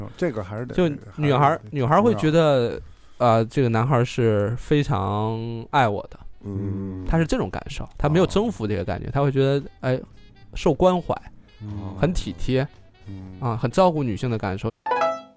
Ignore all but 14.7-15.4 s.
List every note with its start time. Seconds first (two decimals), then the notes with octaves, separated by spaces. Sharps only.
14.86 A5
14.91 B4
14.96 G#5
15.01 E5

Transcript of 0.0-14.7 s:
这个还是得就女孩儿，女孩儿会觉得啊，呃，这个男孩儿是非常爱我的，嗯，他是这种感受，他没有征服这个感觉，他会觉得，哎，受关怀，嗯很体贴嗯啊，很照顾女性的感受。